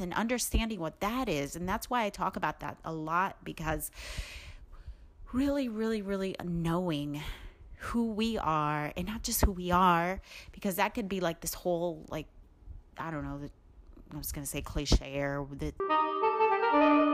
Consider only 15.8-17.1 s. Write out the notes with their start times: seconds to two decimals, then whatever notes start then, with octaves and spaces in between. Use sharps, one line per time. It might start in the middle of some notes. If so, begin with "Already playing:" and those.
Already playing: G4
15.89 D#4
16.22 A4
16.39 A4
16.51 G4
16.62 A#4
16.72 D4 D5
16.81 D#5
16.89 D5
16.98 D#5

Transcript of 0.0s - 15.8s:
and understanding what that is. And that's why I talk about that a lot because really really really knowing who we are and not just who we are because that could be like this whole like I don't know the I was going to say cliche or the